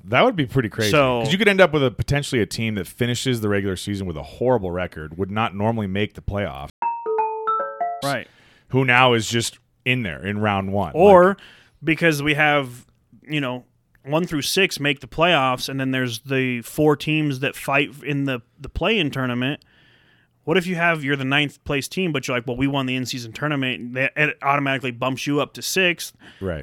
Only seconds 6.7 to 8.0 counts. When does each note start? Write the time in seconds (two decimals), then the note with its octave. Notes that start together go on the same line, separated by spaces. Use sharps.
6.82 A#5
7.06 A4
7.18 A5
7.47 E6
7.60 C#5
7.81 F5